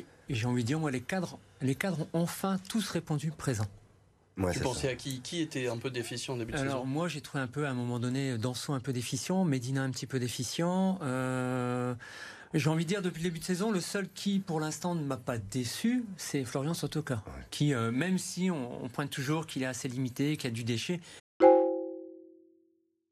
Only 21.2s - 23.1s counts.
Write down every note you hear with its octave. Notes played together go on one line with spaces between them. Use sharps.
E4 F#4 C5 G5 G#5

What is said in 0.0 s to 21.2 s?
j'ai envie de dire, moi, les cadres, les cadres ont enfin tous répondu présent. tu pensais à qui Qui était un peu déficient au début de saison? Alors moi j'ai trouvé un peu à un moment donné Danso un peu déficient, Medina un petit peu déficient. J'ai envie de dire, depuis le début de saison, le seul qui, pour l'instant, ne m'a pas déçu, c'est Florian Sotoka. Qui, euh, même si on, pointe toujours qu'il est assez limité, qu'il a du déchet,